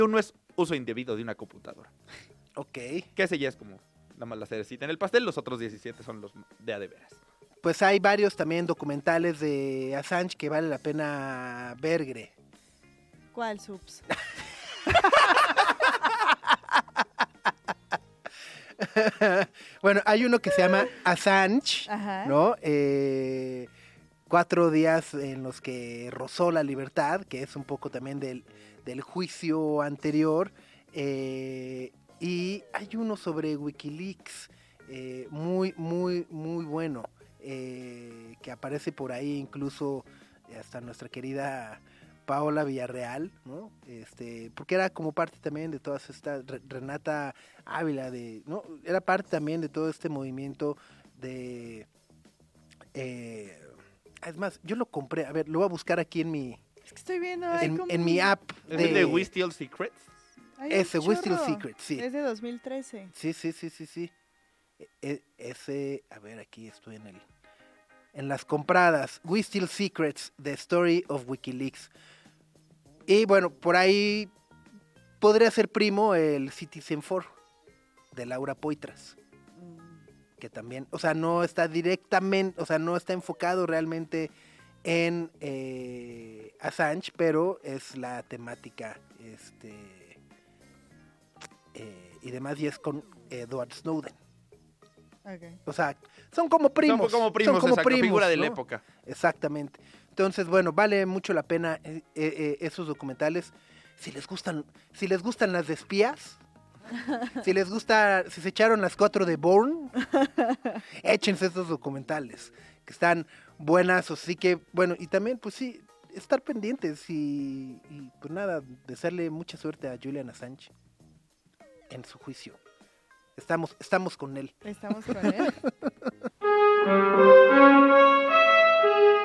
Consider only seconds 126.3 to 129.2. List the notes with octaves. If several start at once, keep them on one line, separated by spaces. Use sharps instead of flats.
G#4
G3
C5
C#4
C#5
E5
G#4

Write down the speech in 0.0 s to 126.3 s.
uno es uso indebido de una computadora. Ok. Que ese ya es como nada más la cerecita en el pastel, los otros 17 son los de a de veras. Pues hay varios también documentales de Assange que vale la pena ver, Gre. ¿Cuál subs? bueno, hay uno que se llama Assange, Ajá. ¿no? Eh, cuatro días en los que rozó la libertad, que es un poco también del, del juicio anterior. Eh, y hay uno sobre Wikileaks, eh, muy, muy, muy bueno, eh, que aparece por ahí incluso hasta nuestra querida Paola Villarreal, ¿no? Este, porque era como parte también de todas estas, Re- Renata Ávila, de, ¿no? Era parte también de todo este movimiento de... eh, es más, yo lo compré, a ver, lo voy a buscar aquí en mi, Es que estoy viendo. en, como en mi app. ¿Es el de We Steal Secrets? Ese, chorro. Secrets, sí. Es de 2013. Sí, sí, sí, sí, sí. E- e- ese, a ver, aquí estoy en el... En las compradas, We Steal Secrets, The Story of Wikileaks. Y bueno, por ahí podría ser primo el Citizen 4 de Laura Poitras, Mm, que también, o sea, no está directamente, o sea, no está enfocado realmente en eh, Assange, pero es la temática, este, eh, y demás, y es con Edward Snowden. O sea, son como primos. Son como primos, son como exacto, primos, figura de la época. Exactamente. Entonces, bueno, vale mucho la pena eh, eh, eh, esos documentales. Si les gustan, si les gustan las de espías, si les gusta, si se echaron las cuatro de Bourne, échense esos documentales, que están buenas, así que, bueno, y también, pues sí, estar pendientes y, y, pues nada, desearle mucha suerte a Julian Assange en su juicio. Estamos, estamos con él. Estamos con él.